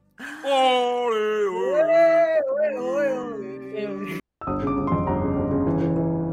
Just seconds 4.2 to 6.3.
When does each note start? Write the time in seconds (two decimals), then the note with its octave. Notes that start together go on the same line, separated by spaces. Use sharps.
4.41 E6
4.47 G1 D#6
4.62 C#3 D6
4.77 G1
4.87 C6
4.92 F2
5.07 G1 A#5
5.22 C#3
5.37 G1
5.51 C#3
5.67 E3
5.81 E3
5.96 E3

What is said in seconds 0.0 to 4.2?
¡Ole, ole!